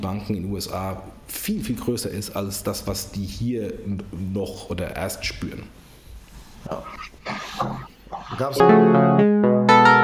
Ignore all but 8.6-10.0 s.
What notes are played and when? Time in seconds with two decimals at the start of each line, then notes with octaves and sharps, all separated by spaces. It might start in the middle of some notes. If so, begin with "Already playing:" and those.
Already playing: C#3 F3 F#4 G#4
8.69 A3
8.94 C#3
9.19 G#3
9.43 B2
9.69 B3 A4
9.85 A#4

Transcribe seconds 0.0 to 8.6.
Banken in den USA viel, viel größer ist als das, was die hier noch oder erst spüren. Ja. Gab's